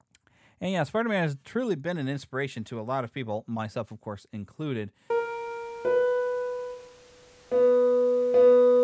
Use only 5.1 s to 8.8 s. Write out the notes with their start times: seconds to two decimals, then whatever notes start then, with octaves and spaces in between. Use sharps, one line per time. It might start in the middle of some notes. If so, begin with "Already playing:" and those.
Already playing: A#4
5.85 B4
7.52 B3
8.34 B3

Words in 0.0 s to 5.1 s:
And yeah, Spider Man has truly been an inspiration to a lot of people, myself, of course, included.